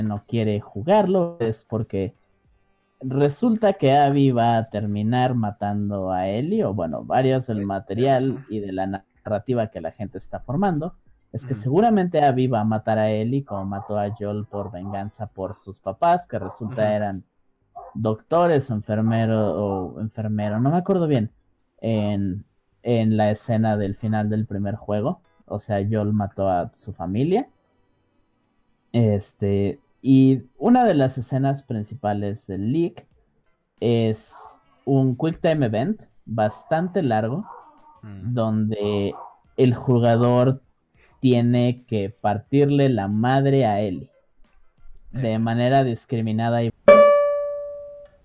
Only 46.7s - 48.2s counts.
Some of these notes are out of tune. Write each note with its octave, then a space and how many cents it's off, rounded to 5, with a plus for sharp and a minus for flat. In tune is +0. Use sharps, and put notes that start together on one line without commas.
D5 -25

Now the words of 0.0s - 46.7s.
no quiere jugarlo es porque resulta que Abby va a terminar matando a Ellie, o bueno, varios del material y de la narrativa que la gente está formando. Es que seguramente Abby va a matar a Ellie como mató a Joel por venganza por sus papás, que resulta eran doctores enfermero o enfermero, no me acuerdo bien, en, en la escena del final del primer juego. O sea, Joel mató a su familia. Este, y una de las escenas principales del leak es un Quick Time Event bastante largo, Mm. donde el jugador tiene que partirle la madre a Ellie de Eh. manera discriminada y